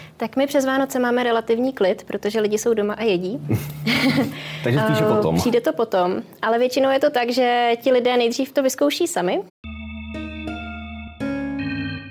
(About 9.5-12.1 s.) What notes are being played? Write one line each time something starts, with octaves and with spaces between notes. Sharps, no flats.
D#2 A3
D#4
F5
D2 C#4
G2 D#3 C4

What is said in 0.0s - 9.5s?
Tak my přes Vánoce máme relativní klid, protože lidi jsou doma a jedí. Takže spíše potom. Přijde to potom, ale většinou je to tak, že ti lidé nejdřív to vyzkouší sami,